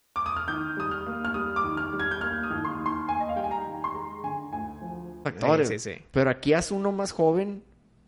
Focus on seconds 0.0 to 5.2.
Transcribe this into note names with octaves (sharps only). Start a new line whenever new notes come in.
D6
D#6
F6
D#3 G6
G3 D#6
F6
A#3
F6
G3 D#6
D6
D#3
F6
G3
G#6
G6
A#3 F6
D#6
D#2
C6
D#3
C6
A#3 G#5
D#5
F5
G3 G5
G#5
A#5
D#3
C6
G#3 A#5
D3 G#5
D2 G#5
F3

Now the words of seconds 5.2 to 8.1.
actores. Pero aquí haz uno más joven.